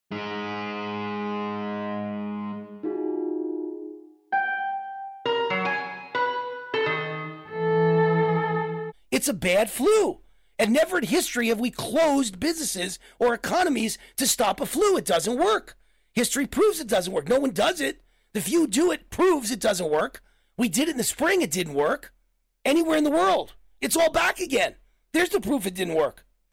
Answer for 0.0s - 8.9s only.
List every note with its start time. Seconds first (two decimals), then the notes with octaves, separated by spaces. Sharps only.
0.11 G#3 D#4
2.83 D#4 F4 F#4 G#4
4.32 G5
5.25 A#4
5.50 F#3
5.65 G#5
6.15 B4
6.74 A4
6.86 D#3
7.50 E3 A4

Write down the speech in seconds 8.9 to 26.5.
It's a bad flu. And never in history have we closed businesses or economies to stop a flu. It doesn't work. History proves it doesn't work. No one does it. The few do it proves it doesn't work. We did it in the spring, it didn't work. Anywhere in the world. It's all back again. There's the proof it didn't work.